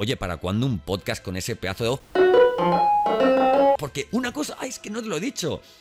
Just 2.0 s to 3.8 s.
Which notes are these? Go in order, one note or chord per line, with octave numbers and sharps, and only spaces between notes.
F#4
B4
F3
G#5
A3
C4
C4
C#4